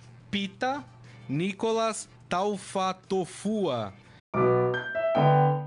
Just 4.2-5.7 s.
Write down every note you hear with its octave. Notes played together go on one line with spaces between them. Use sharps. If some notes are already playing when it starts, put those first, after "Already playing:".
B1 B2 B3 D6
G6
E5
D3 B3 G5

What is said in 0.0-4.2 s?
Pita Nicolas Taufatofua,